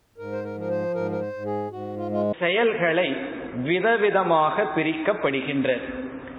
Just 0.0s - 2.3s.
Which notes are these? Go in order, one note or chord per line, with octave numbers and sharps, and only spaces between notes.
G#2 A#4
C5
A#4
F3 A#4
C5
G#2 A#4
A#4
C5
G#2
G#4
G#2 F#4
F4
G#3 F4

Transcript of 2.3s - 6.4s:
செயல்களை விதவிதமாக பிரிக்கப்படுகின்றது.